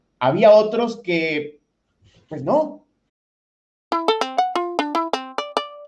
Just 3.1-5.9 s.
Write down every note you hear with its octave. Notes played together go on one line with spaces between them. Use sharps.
E4
A4
C4
F#5
F4
D4
E4
C4
D5
D5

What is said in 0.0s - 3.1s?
Había otros que, pues no.